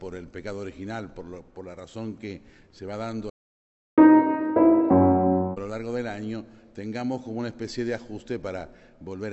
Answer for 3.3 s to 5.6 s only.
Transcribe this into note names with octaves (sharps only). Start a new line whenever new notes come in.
D#4
E4
F#2